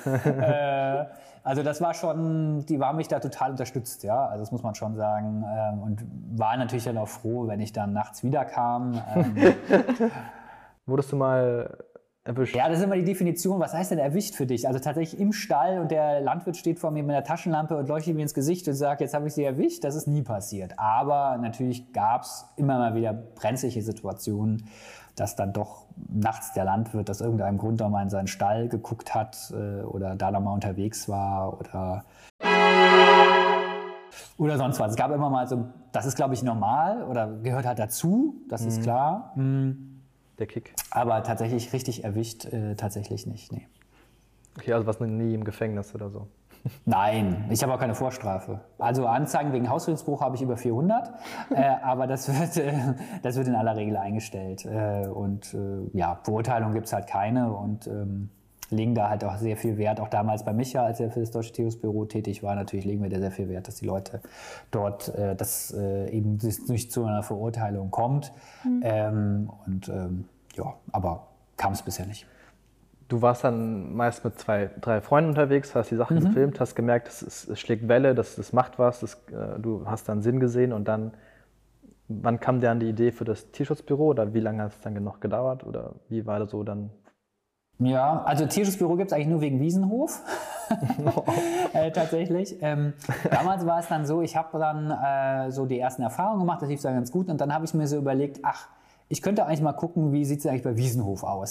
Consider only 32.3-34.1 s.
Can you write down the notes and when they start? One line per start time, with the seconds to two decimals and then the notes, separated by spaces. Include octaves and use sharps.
32.43 F#3 G#4 E5 G#5 B5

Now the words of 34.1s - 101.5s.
oder sonst was. Es gab immer mal so, das ist glaube ich normal oder gehört halt dazu, das ist klar. Mhm. Der Kick. Aber tatsächlich richtig erwischt, äh, tatsächlich nicht, nee. Okay, also was nie im Gefängnis oder so. Nein, ich habe auch keine Vorstrafe. Also Anzeigen wegen Hausfriedensbruch habe ich über 400, äh, aber das wird, äh, das wird in aller Regel eingestellt. Äh, und äh, ja, Beurteilung gibt's halt keine und ähm, legen da halt auch sehr viel Wert. Auch damals bei Micha, als er für das Deutsche Tierhusbüro tätig war, natürlich legen wir da sehr viel Wert, dass die Leute dort, äh, dass äh, eben es nicht zu einer Verurteilung kommt. Ähm, und ähm, ja, aber kam es bisher nicht. Du warst dann meist mit zwei, drei Freunden unterwegs, hast die Sachen Mhm. gefilmt, hast gemerkt, es, ist, es schlägt Welle, das, das macht was, das, äh, du hast dann Sinn gesehen und dann, wann kam dir dann die Idee für das Tierschutzbüro oder wie lange hat es dann noch gedauert oder wie war das so dann? Ja, also Tierschutzbüro gibt's eigentlich nur wegen Wiesenhof. äh, tatsächlich. Ähm, damals war es dann so, ich habe dann äh, so die ersten Erfahrungen gemacht, das lief dann ganz gut und dann habe ich mir so überlegt, ach, ich könnte eigentlich mal gucken, wie sieht's eigentlich bei Wiesenhof aus.